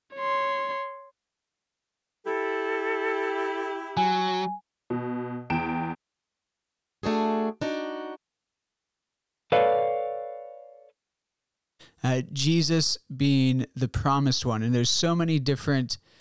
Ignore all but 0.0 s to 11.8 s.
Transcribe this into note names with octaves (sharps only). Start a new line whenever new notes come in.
C#5 C6
E4 G4 A4
F#3 G#5
B2
E2 G5 D7 E7
A3 D4 F#4 G#4
D4 D#4 F#4
A4 B4 C#5 D5 F5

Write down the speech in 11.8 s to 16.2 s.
uh, Jesus being the promised one, and there's so many different